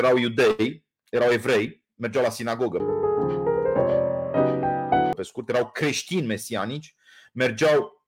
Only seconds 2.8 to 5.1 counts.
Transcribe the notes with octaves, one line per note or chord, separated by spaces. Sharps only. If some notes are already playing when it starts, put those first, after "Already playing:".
Already playing: G2 D3 F#3 G#4 A#4
A4
G#4
D#2 C#3 F3
A#4
B4
C5
F2 C3 F3 G#3 C4 C#5
D5
C#3 F#3 B3 D#4 G4 D#5
G5
D3 F#3 B3 E4 F#5